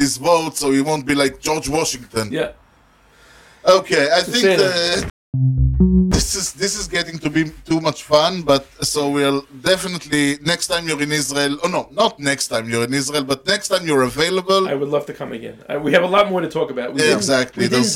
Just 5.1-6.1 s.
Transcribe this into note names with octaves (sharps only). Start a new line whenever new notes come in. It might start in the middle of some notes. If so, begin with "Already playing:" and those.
C3
C2
F#3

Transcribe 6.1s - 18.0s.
this is this is getting to be too much fun, but so we'll definitely next time you're in Israel. Oh no, not next time you're in Israel, but next time you're available. I would love to come again. I, we have a lot more to talk about. We Yeah, exactly. We didn't There's,